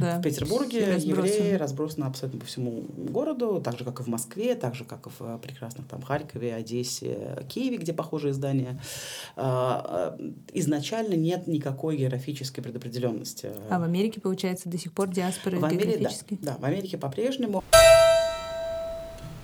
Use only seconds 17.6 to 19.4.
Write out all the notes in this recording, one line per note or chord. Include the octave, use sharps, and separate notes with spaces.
E5 G5 A#5